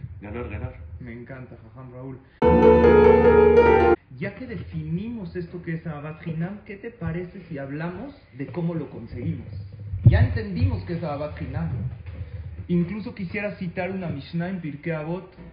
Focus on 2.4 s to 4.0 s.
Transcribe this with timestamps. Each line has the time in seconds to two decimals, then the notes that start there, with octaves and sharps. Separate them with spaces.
2.42 D#2 D3 F3 A4 B4
2.62 A4 B4
2.83 G#4 A#4
3.04 A4 B4
3.24 G#4 A#4
3.57 A#4
3.66 G4 A4
3.80 F4